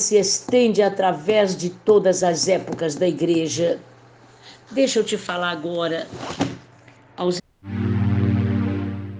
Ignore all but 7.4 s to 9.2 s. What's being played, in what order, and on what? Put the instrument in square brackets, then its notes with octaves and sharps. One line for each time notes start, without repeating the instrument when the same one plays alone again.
[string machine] G2 A#2